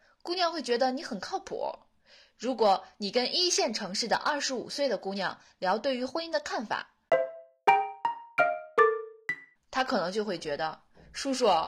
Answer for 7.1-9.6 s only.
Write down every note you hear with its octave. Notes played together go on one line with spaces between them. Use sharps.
C5 E5
G#4 G5 A#5 D7
A#5
D#5 F5 F6 D7
A4 A#4 D6 A6
B6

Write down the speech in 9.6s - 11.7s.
她可能就会觉得，叔叔，